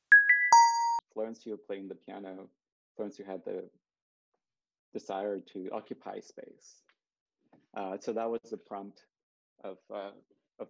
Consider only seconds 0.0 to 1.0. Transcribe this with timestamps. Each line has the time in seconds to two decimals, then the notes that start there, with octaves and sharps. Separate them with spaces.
0.12 G#6
0.29 B6
0.52 A#5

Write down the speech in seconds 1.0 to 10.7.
Florencio playing the piano, Florencio had the desire to occupy space. Uh, so that was the prompt of, uh, of